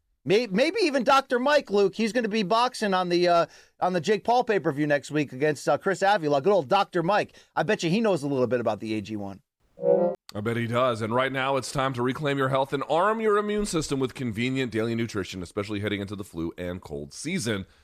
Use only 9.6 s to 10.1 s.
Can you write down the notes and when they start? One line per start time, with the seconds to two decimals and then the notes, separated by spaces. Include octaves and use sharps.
9.80 E3 F#3
9.93 F3 G3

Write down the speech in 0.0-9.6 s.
maybe even Dr. Mike Luke. He's going to be boxing on the uh, on the Jake Paul pay per view next week against uh, Chris Avila. Good old Dr. Mike. I bet you he knows a little bit about the AG1.